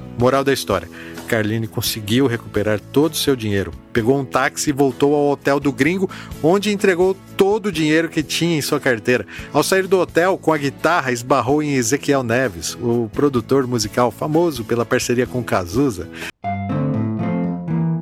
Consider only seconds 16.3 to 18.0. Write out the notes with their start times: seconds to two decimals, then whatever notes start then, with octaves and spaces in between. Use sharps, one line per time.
16.44 G2 F5
16.69 D3 A3 C4
16.94 A2
17.19 F3 A3 C4
17.44 F2
17.68 E3 A#3